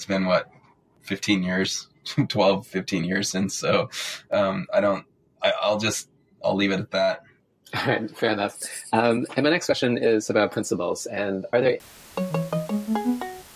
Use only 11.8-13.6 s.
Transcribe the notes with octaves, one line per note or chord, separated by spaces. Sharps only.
F#3 C#5
D#3
E3 C#5
E3 D#5
G#3 C#5
A3
G#4
B3
F#4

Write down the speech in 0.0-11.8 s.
been what 15 years 12, 15 years since. So um, I don't. I, I'll just I'll leave it at that. Fair enough. Um, and my next question is about principles. And are there